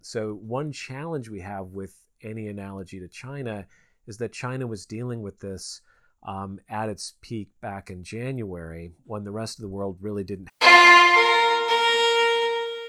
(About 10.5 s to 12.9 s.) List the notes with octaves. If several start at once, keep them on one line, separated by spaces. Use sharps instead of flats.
F4
A#4
A#4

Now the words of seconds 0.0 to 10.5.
So, one challenge we have with any analogy to China is that China was dealing with this um, at its peak back in January when the rest of the world really didn't